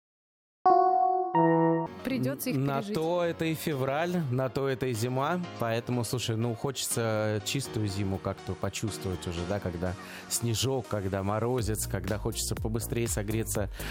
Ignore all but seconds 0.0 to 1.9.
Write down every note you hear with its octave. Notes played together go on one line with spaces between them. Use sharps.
F4 F#4
E3 A#5